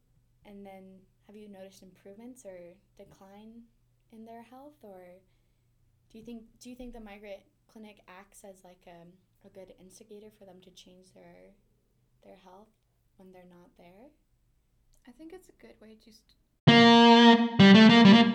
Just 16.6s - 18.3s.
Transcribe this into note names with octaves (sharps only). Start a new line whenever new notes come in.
A#3
G3
A3
A#3
G3
A#3